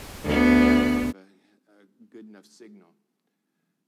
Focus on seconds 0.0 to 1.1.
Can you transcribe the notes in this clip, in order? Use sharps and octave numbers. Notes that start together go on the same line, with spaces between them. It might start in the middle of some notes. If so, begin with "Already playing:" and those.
D2 B3